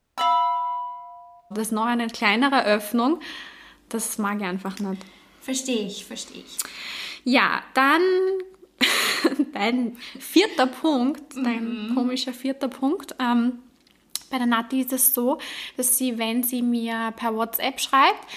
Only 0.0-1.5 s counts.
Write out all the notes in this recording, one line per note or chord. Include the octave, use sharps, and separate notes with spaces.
F5 B5 E6